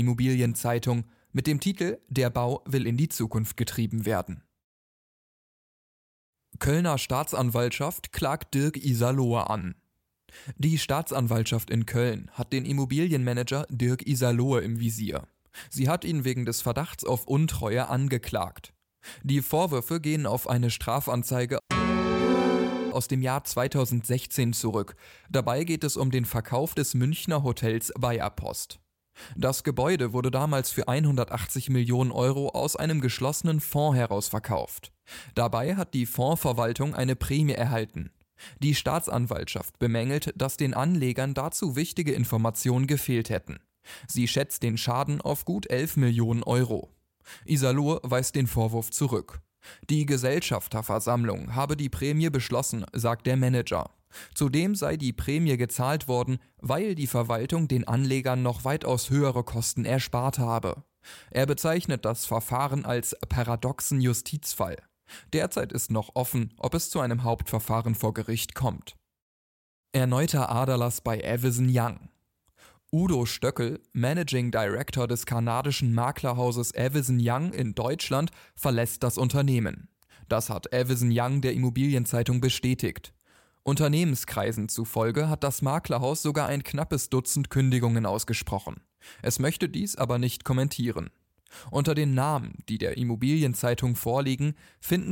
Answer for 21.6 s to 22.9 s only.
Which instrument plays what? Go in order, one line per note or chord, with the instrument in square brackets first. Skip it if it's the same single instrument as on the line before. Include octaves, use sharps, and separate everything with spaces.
[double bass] D#2 [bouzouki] F#3 [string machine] A4 G5
[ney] B3 [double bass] C4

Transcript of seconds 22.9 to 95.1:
aus dem Jahr 2016 zurück. Dabei geht es um den Verkauf des Münchner Hotels Bayer-Post. Das Gebäude wurde damals für 180 Millionen Euro aus einem geschlossenen Fonds heraus verkauft. Dabei hat die Fondsverwaltung eine Prämie erhalten. Die Staatsanwaltschaft bemängelt, dass den Anlegern dazu wichtige Informationen gefehlt hätten. Sie schätzt den Schaden auf gut 11 Millionen Euro. Isalur weist den Vorwurf zurück. Die Gesellschafterversammlung habe die Prämie beschlossen, sagt der Manager. Zudem sei die Prämie gezahlt worden, weil die Verwaltung den Anlegern noch weitaus höhere Kosten erspart habe. Er bezeichnet das Verfahren als paradoxen Justizfall. Derzeit ist noch offen, ob es zu einem Hauptverfahren vor Gericht kommt. Erneuter Aderlass bei Avison Young. Udo Stöckel, Managing Director des kanadischen Maklerhauses Avison Young in Deutschland, verlässt das Unternehmen. Das hat Avison Young der Immobilienzeitung bestätigt. Unternehmenskreisen zufolge hat das Maklerhaus sogar ein knappes Dutzend Kündigungen ausgesprochen. Es möchte dies aber nicht kommentieren. Unter den Namen, die der Immobilienzeitung vorliegen, finden